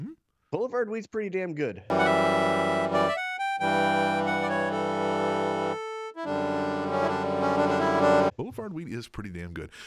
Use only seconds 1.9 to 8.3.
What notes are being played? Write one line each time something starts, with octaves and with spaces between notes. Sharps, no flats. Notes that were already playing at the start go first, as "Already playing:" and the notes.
Already playing: F#2 E3 G3
F#5
E5
D5
E5
F#5
G5
G2 E3 G3 G5
F#5
D5
C#5
A4
E4
F#2 D3 G3 D4
C#4
E4
D4
C#4
D4
D4
E4
D4